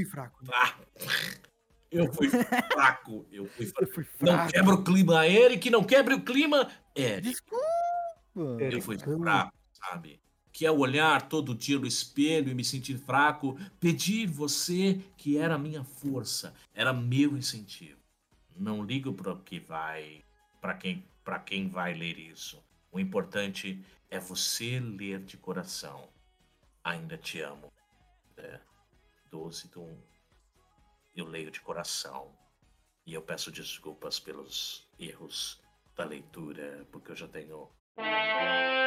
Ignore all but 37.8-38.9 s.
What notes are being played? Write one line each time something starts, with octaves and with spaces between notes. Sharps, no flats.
F2 D#3 A3
A2 F3 C4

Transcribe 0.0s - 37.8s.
fraco. Ah, eu fui fraco. Eu fui Eu fraco. fui Não fraco. quebra o clima, Eric. Não quebre o clima, Eric. Desculpa. Eu fui fraco, sabe? Que é olhar todo dia no espelho e me sentir fraco, pedir você que era a minha força, era meu incentivo. Não ligo para que vai, para quem, para quem vai ler isso. O importante é você ler de coração. Ainda te amo. É, 12 do 1. Eu leio de coração. E eu peço desculpas pelos erros da leitura, porque eu já tenho